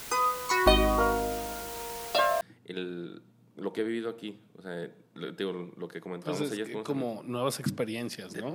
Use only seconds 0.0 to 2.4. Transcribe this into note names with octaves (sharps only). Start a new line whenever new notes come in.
B4 D#6
F#4 B5 C#6
G#1 F#4 D#5
A#4 F5
C5 D5 E5 F5